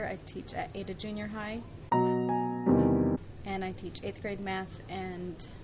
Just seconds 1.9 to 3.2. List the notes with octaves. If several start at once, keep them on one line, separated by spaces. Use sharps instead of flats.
B2 F#3 A#5
G#5
E2 C3 D#3 G3